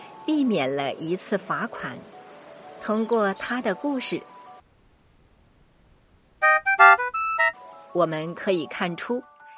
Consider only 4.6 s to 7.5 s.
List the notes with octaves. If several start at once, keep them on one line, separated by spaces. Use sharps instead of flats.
D#5 G5
G5
G4 F5 A5
B4
E6
E5 A#5